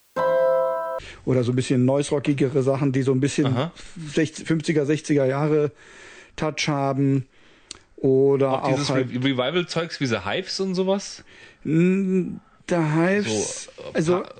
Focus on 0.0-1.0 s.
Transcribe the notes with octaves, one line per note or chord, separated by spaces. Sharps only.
C5 E5 B5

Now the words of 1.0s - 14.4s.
oder so ein bisschen noise rockigere Sachen, die so ein bisschen Aha. 60, 50er, 60er Jahre Touch haben. Oder auch, auch dieses halt, Re Revival-Zeugs wie The Hives und sowas? mh, der Hives, So, äh, also